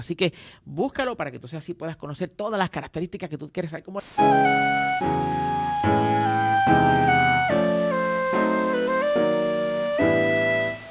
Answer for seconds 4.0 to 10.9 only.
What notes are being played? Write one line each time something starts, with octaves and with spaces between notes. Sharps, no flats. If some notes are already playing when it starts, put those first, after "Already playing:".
C#3 E3 G#3 C#4 E4 G#5
G5
F#5
E2 C#3 F#3 G#5
A2 E3 G#3 C#4
G5
E2 C3 D#3 G#3
F#5
F3 A3 C#4 D5
C5
F#3 A3 C4 D#4
B4
C5
D5
D#3 F#3 A#3
A2 E3 G3 B3 D4 E5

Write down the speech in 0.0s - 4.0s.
Así que búscalo para que entonces así puedas conocer todas las características que tú quieres saber, como